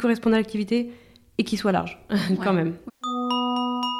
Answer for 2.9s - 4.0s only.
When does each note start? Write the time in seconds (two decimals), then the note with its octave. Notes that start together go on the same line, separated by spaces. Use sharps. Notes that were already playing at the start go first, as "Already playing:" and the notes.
3.04 B3 D#6
3.31 B5
3.56 B5
3.83 B5